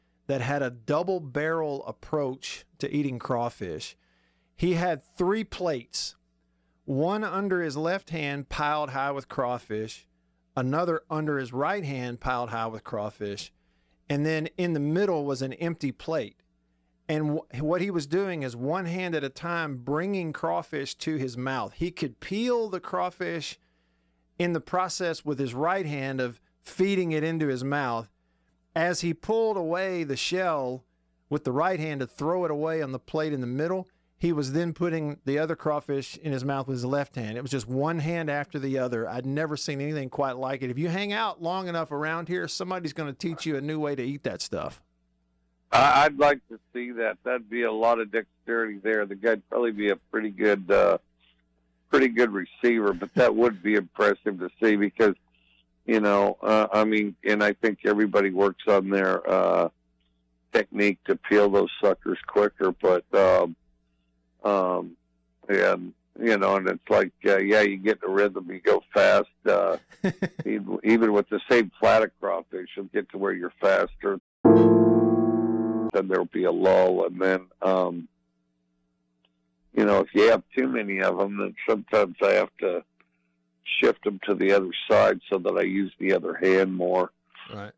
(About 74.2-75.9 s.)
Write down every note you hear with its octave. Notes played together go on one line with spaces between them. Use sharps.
A2 F3 A#3 E4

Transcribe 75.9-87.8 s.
Then there'll be a lull, and then, um, you know, if you have too many of them, then sometimes I have to shift them to the other side so that I use the other hand more, Right.